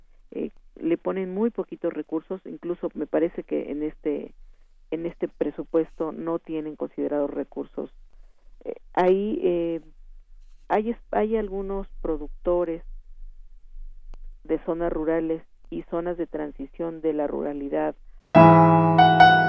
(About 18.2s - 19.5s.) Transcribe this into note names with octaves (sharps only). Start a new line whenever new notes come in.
G#2 E3 G#3 E5
F#5
F#5